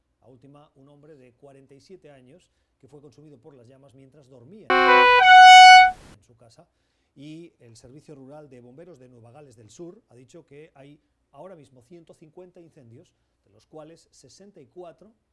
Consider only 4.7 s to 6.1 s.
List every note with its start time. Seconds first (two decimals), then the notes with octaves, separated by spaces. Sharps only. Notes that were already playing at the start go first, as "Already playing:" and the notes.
Already playing: C4 F#4
4.87 B4
5.21 F#5